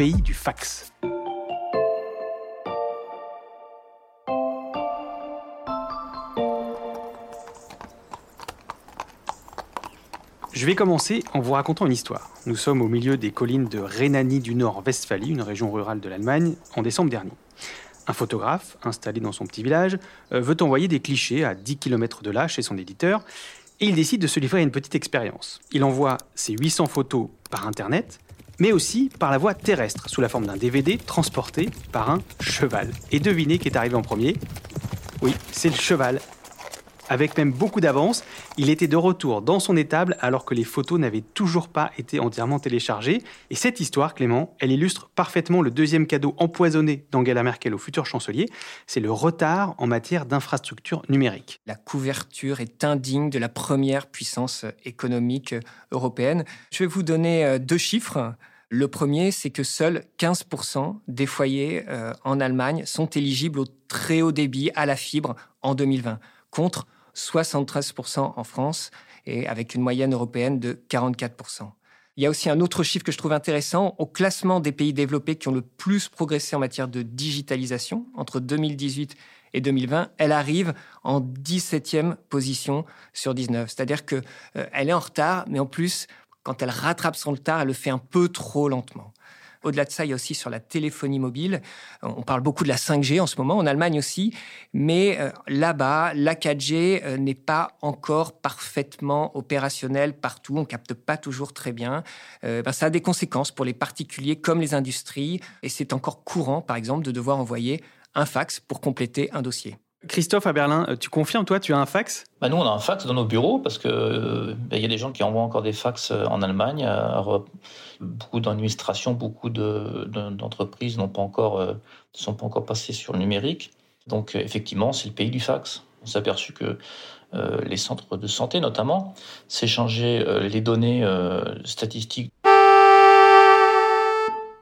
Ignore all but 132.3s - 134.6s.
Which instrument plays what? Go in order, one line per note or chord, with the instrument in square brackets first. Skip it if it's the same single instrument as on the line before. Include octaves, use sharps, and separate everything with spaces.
[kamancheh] G4 [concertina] A4